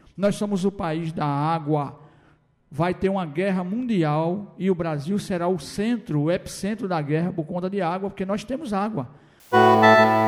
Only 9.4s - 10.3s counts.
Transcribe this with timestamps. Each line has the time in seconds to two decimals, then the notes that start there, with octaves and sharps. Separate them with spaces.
9.53 A2 F#4 B4
9.82 E5 A5
9.97 A2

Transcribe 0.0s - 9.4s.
Nós somos o país da água. Vai ter uma guerra mundial e o Brasil será o centro, o epicentro da guerra por conta de água, porque nós temos água.